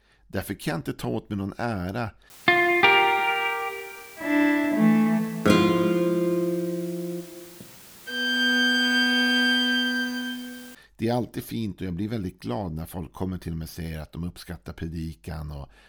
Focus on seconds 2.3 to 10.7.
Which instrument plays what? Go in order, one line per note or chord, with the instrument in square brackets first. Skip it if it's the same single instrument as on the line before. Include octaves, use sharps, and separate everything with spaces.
[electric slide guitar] F4
G4 A#4
[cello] D4 E4
E3 A3
[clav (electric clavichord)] G#2 [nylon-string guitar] F3 E4 F4
[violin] B3 G6